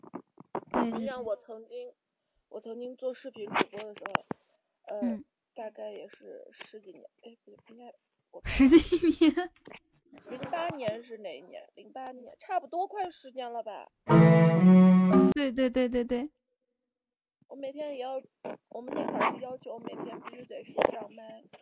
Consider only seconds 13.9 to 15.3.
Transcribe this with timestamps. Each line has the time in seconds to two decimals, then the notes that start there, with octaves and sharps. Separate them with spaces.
14.10 D3 E3 A3 E4 A4
14.61 F#3
15.11 G3 C4 F#4